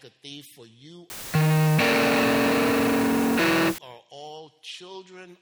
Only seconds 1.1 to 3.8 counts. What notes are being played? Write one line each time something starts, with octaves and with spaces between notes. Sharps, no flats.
D#3
A#3 C#4 A4 A#4 D5 G5
F#3 E4 B4